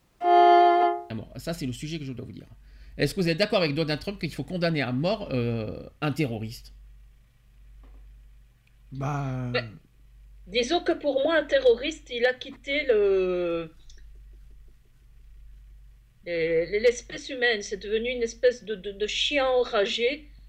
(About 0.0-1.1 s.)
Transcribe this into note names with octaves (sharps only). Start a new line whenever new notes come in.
F4 G#4